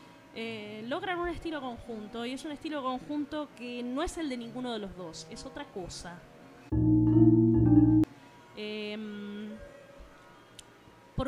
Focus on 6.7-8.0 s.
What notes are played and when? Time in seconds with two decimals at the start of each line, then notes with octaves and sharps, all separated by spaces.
6.72 A#1 D#4
7.07 D#4
7.13 A#2 F3 A#3 E4
7.54 A#1 D#4
7.66 D4
7.76 D#4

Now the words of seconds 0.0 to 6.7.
eh, logran un estilo conjunto y es un estilo conjunto que no es el de ninguno de los dos, es otra cosa.